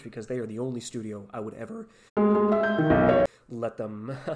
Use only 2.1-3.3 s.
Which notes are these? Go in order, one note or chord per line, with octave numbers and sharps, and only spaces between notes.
G#3
G#3
E5
G6
D#3
B1
C#5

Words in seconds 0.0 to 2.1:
because they are the only studio I would ever